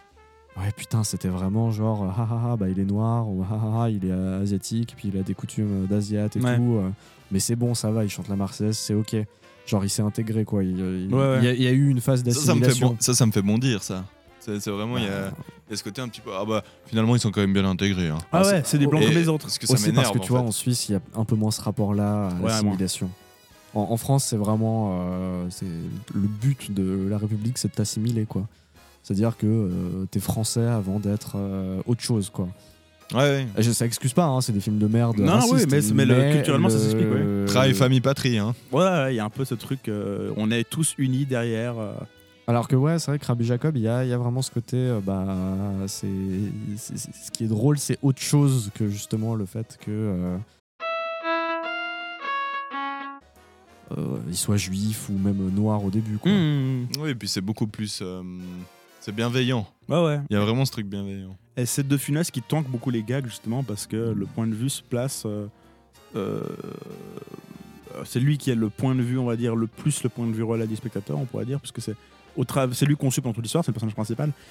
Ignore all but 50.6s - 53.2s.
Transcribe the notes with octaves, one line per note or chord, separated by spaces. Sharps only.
E5
E4
F5
C#5
C#4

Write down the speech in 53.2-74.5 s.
euh, il soit juif ou même noir au début. Quoi. hmm, Oui, et puis c'est beaucoup plus. euh, c'est bienveillant. Ouais, ouais. Il y a vraiment ce truc bienveillant. Et c'est De Funès qui tanque beaucoup les gags justement parce que le point de vue se place. euh, euh, c'est lui qui a le point de vue, on va dire, le plus le point de vue relais du spectateur, on pourrait dire, puisque c'est au c'est lui qu'on suit pendant toute l'histoire, c'est le personnage principal.